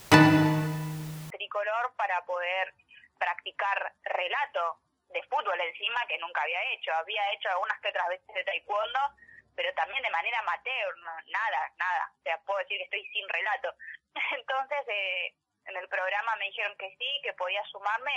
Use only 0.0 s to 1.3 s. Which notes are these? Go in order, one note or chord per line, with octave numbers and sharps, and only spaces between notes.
D#3 B4 A5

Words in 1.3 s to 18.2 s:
Tricolor para poder practicar relato de fútbol encima que nunca había hecho. Había hecho algunas que otras veces de taekwondo, pero también de manera amateur, nada, nada. O sea, puedo decir que estoy sin relato. Entonces, eh, en el programa me dijeron que sí, que podía sumarme